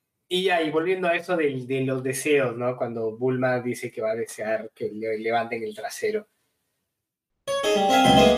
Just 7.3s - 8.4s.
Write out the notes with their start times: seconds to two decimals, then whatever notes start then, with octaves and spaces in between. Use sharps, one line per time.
7.48 C#5
7.63 D#4 G#4 A4
7.76 G3
7.89 C4 A#4 E5 F5 G#5
8.04 C#2 B2 F#3 G5 B5 C6
8.17 G#3 A#3 B3 D#4 C5 E5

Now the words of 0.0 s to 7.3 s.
Y ya, y volviendo a eso del- de, los deseos, ¿no? Cuando Bulma dice que va a desear que le levanten el trasero.